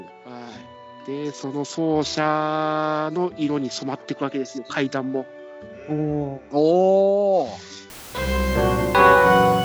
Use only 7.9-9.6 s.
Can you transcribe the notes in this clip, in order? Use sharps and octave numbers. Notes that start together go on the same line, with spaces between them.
C2 F#3 C5
A#2 D4 F#4
E2 A#2 F#3 C#4 G4 B4 C#5
F#2 F#5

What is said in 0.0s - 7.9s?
はい。で、その奏者の色に染まっていくわけですよ、階段も。おーおー。